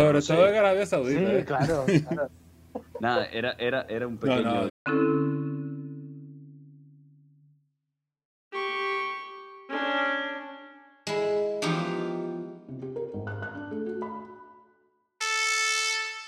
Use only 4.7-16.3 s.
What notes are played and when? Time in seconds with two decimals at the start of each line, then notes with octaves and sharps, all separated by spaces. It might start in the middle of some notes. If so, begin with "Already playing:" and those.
4.86 D3 C4 C#4 E4 A4
8.52 G4 C#6
9.69 C#4 D4
11.07 G#3 E4
11.62 E3 F3 B3 D#4 F4 G4
12.69 C3
12.82 G4
12.96 A#4
13.14 G#1
13.27 F#6
13.42 F#6
13.55 D4
13.71 A3
13.86 F#4
14.02 B5
15.22 A4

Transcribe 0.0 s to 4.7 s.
no sobre sé. todo en Arabia Sí, Saudita. ¿eh? claro, claro. Nada, era, era, era un pequeño No, no.